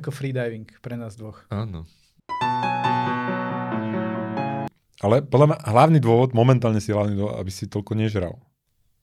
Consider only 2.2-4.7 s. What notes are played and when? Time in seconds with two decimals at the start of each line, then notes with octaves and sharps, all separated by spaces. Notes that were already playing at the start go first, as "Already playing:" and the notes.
2.29 B5
2.41 B2 A5
2.62 F#3 G#5
2.84 B2 A5
3.06 B2
3.28 F#3
3.50 B2
3.71 A2
3.93 F#3
4.15 A2
4.37 C#3 G#5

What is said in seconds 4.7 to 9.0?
Ale podľa mňa hlavný dôvod, momentálne si hlavný dôvod, aby si toľko nežral.